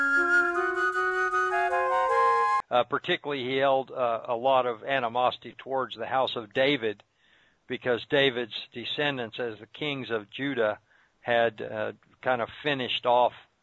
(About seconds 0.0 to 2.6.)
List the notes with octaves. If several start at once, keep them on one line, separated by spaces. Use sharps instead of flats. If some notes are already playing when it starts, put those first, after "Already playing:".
Already playing: C#4 F6 G#6
F4
F#4 D#6 F#6
D#6 F#6
F#4 D#6 F#6
D#6 F#6
F#4 D#6 F#6
F5 G#5
C5 F5 G#5
F#5 A#5
A#4 G#5 C6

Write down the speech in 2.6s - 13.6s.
Uh, particularly, he held uh, a lot of animosity towards the house of David, because David's descendants, as the kings of Judah, had uh, kind of finished off